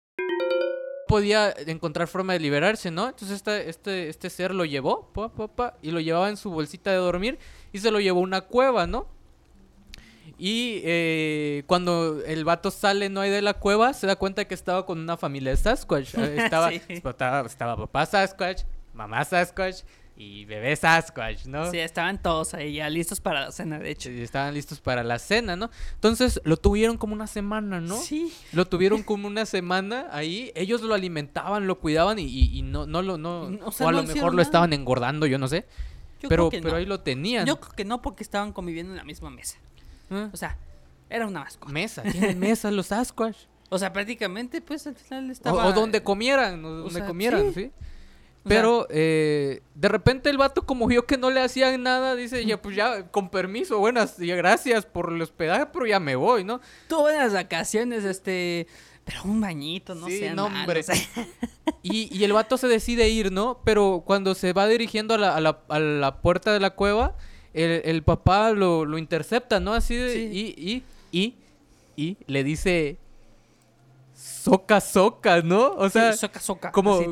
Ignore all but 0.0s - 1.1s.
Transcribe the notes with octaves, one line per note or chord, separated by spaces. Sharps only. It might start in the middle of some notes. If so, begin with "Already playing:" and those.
F#4
F4
C5
C5
C#5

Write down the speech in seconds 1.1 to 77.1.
podía encontrar forma de liberarse, ¿no? Entonces este, este, este ser lo llevó, pa, pa, pa, y lo llevaba en su bolsita de dormir y se lo llevó a una cueva, ¿no? Y eh, cuando el vato sale, no hay de la cueva, se da cuenta que estaba con una familia de Sasquatch. Estaba, Sí. estaba, estaba papá Sasquatch, mamá Sasquatch y bebé Sasquatch, ¿no? sí, estaban todos ahí ya listos para la cena, de hecho. Estaban listos para la cena, ¿no? Entonces lo tuvieron como una semana, ¿no? Sí. Lo tuvieron como una semana ahí. Ellos lo alimentaban, lo cuidaban y, y- y no, no lo. No, O a no lo mejor lo estaban engordando, yo no sé. Yo pero creo que pero no. ahí lo tenían. Yo creo que no porque estaban conviviendo en la misma mesa. ¿Eh? O sea, era una mascota. Mesa, tienen mesa los Sasquatch. O sea, prácticamente, pues al final estaba. o donde comieran, o donde sea, comieran, sí. sí. Pero eh, de repente el vato como vio que no le hacían nada, dice, ya pues ya, con permiso, buenas, y gracias por el hospedaje, pero ya me voy, ¿no? Tuvo buenas vacaciones, este. Pero un bañito, no Sí, sé. no, hombre. Y, y el vato se decide ir, ¿no? Pero cuando se va dirigiendo a la, a la, a la puerta de la cueva, el, el papá lo, lo intercepta, ¿no? Así de... Sí. Y, y, y, y le dice... Soca, soca, ¿no? O sea... soca, soca. Como, así,